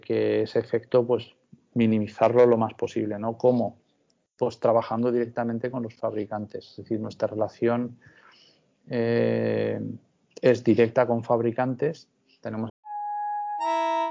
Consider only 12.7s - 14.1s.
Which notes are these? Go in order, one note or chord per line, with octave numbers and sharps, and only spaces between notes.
G#5
E4 A#5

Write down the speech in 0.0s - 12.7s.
que ese efecto, pues, minimizarlo lo más posible, ¿no? ¿Cómo? Trabajando directamente con los fabricantes. Es decir, nuestra relación eh, es directa con fabricantes tenemos